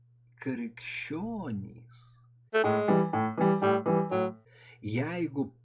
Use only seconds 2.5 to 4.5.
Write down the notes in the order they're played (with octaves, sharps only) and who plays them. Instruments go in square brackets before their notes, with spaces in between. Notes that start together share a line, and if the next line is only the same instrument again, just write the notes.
[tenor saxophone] A3
[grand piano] A2 [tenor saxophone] G#3
[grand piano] E3 G3
A2
E3 G3
[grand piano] A2 [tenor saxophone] G3
[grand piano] E3 G3
[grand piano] A2 [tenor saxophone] F#3